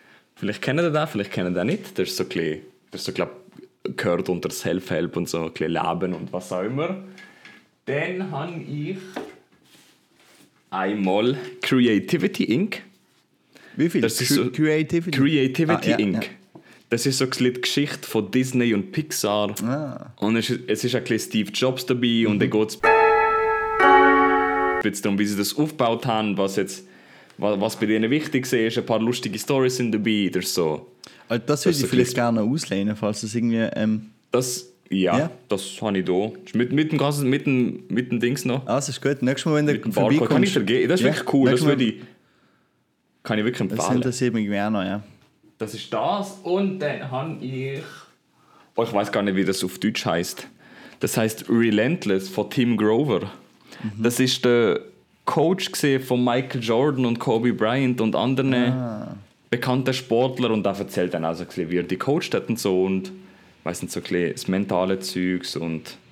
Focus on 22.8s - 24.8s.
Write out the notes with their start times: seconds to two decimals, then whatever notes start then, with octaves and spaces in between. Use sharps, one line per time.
22.83 A4 E5 G#5
23.80 C#4 F#4